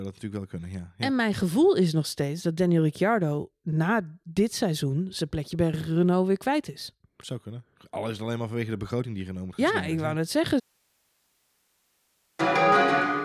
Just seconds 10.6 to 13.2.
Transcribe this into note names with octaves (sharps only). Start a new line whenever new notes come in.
A2 C#3 E3 F#3 F4
G3 G#4 A#4 C#5 G5
G#3 A3 C#4 D#4 F4 F#4
B2 D3 F#3 A#3
G#3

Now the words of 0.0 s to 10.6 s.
dat natuurlijk wel kunnen. Ja, ja. En mijn gevoel is nog steeds dat Daniel Ricciardo na dit seizoen zijn plekje bij Renault weer kwijt is. zou kunnen. Al is het alleen maar vanwege de begroting die genomen Ja, ik wou net zeggen,